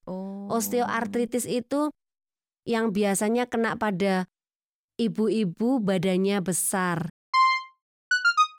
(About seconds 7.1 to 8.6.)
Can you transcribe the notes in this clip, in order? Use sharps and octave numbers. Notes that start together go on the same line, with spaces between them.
C6
F#6
F6
D#6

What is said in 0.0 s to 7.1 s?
Oh. Osteoartritis itu yang biasanya kena pada ibu-ibu badannya besar.